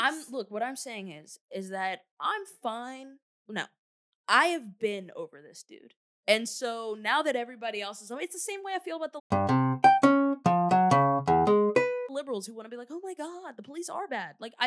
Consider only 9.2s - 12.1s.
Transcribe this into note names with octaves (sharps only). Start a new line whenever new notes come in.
G2
C3
G5
C#4
F3
F#3
C#3
E2
G#3
B4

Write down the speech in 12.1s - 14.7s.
liberals who want to be like, "Oh my god, the police are bad." Like I